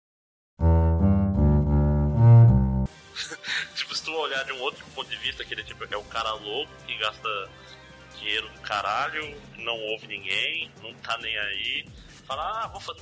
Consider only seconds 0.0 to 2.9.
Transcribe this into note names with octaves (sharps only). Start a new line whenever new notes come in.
E2
G2
D2
D2
A#2
C2